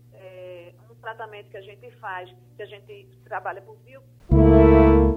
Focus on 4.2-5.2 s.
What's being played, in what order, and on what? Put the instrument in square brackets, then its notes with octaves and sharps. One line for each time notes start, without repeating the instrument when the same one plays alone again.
[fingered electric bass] C#2 [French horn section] A3 A#3 E4